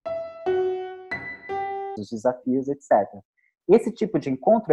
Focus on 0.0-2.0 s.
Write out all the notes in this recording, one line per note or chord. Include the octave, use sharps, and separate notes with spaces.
E5
F#4
B6
G4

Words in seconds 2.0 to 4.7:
os desafios, etc. Esse tipo de encontro